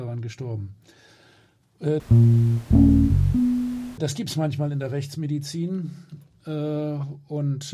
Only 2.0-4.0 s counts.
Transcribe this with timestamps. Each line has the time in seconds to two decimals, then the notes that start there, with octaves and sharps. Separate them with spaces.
2.11 A#2
2.70 D#1 A3 C#4
3.10 F#1
3.34 B3